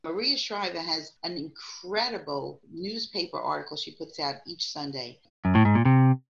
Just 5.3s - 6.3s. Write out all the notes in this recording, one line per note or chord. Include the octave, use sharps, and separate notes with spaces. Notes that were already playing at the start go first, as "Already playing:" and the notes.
F#2
A2
G#2
A#2
C3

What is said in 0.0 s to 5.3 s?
Maria Shriver has an incredible newspaper article she puts out each Sunday.